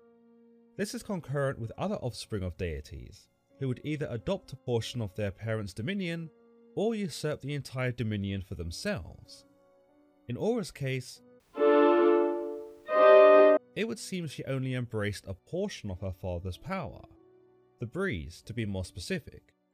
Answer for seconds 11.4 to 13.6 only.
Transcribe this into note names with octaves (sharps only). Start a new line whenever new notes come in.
D4 F4 A4
D4 G4 C5 D#5